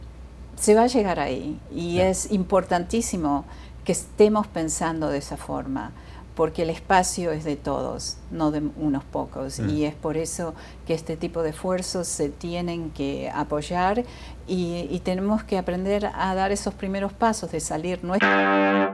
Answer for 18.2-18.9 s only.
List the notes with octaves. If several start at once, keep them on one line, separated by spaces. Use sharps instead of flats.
G2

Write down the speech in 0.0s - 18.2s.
se va a llegar ahí. Y es importantísimo que estemos pensando de esa forma porque el espacio es de todos, no de unos pocos. Mm. Y es por eso que este tipo de esfuerzos se tienen que apoyar y, tenemos que aprender a dar esos primeros pasos de salir